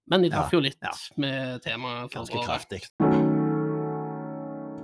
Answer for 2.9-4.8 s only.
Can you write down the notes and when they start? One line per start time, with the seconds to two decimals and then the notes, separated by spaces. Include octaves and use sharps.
3.00 D#3 F#3 A3 C#4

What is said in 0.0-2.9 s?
Men de traff Ja, jo litt ja. med temaet Ganske kraftig.